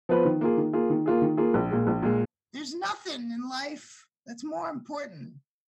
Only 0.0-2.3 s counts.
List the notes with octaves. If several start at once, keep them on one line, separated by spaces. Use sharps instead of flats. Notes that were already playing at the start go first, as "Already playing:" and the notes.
F3 B3 F4 B4
D#3
A#3 F4 G#4
D#3
A#3 F4 G#4
D#3
A#3 F4 G#4
D#3
A#3 F4 G#4
A#1
A#2 G#3
A#1
A#2 G#3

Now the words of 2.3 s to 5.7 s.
there's nothing in life that's more important